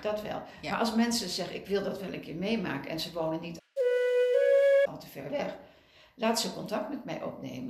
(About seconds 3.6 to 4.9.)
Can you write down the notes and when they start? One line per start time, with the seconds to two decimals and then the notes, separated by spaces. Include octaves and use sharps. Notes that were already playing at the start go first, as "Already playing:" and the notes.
3.77 C#5
3.80 B4
4.34 C#5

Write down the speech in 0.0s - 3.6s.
dat wel. Ja. Maar als mensen zeggen, ik wil dat wel een keer meemaken en ze wonen niet